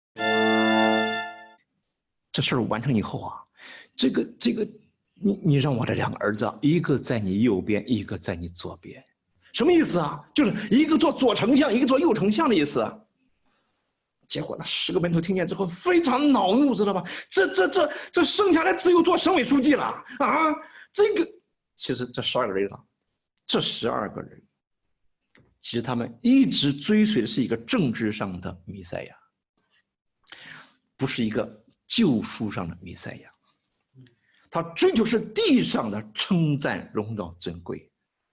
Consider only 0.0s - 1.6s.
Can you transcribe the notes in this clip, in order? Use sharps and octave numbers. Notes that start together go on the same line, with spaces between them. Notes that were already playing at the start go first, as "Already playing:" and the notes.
A2 F5 A5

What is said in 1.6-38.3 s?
这事儿完成以后啊，这个这个，你你让我的两个儿子，一个在你右边，一个在你左边。什么意思啊？就是一个做左丞相，一个做右丞相的意思。结果那十个门徒听见之后非常恼怒，知道吧？这这这这剩下来只有做省委书记了啊！这个其实这十二个人啊，这十二个人，其实他们一直追随的是一个政治上的弥赛亚，不是一个救赎上的弥赛亚。他追求是地上的称赞、荣耀、尊贵。